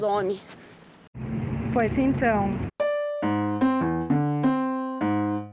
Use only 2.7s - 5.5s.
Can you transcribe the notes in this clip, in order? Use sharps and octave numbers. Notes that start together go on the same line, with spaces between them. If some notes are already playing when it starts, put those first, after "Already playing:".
D5
G#2
C4
E2
D3
C4
G#2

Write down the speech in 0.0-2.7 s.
homens. Pois então,